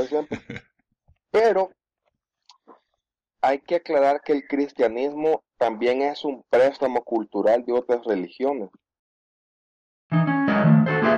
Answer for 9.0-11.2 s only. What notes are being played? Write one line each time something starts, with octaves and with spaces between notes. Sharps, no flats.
E3 D#4
C#4
F#3 G#3 E4 A#4 C#5 D#5
D#3 F3 A3
F#4 A4 C5
A#3 F4 G4 G#4 B4 E5